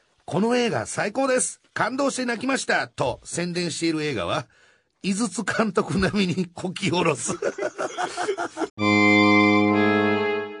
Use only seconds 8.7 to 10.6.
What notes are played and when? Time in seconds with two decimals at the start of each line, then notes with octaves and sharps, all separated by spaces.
8.80 G#2 C6 D6
9.70 A3 G#4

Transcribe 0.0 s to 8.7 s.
この映画最高です感動して泣きましたと宣伝している映画は、井筒監督並みにこき下ろす。